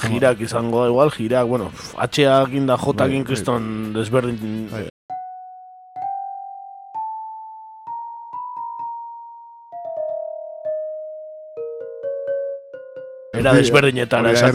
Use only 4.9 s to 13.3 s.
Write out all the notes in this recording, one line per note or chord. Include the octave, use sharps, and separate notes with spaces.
F#5
F#5
G5
A5
A#5
B5
A#5
A#5
F5
E5
D#5
E5
D#5
A#4
C5
C#5
C#5
C5
C5